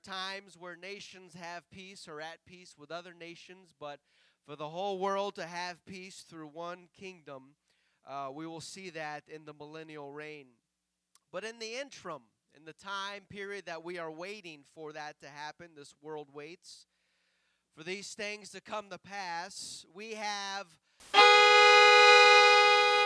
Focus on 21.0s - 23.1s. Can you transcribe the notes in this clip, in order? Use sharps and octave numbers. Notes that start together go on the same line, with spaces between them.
G#4 B4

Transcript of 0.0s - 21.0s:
times where nations have peace or at peace with other nations, but for the whole world to have peace through one kingdom, uh, we will see that in the millennial reign. But in the interim, in the time period that we are waiting for that to happen, this world waits for these things to come to pass, we have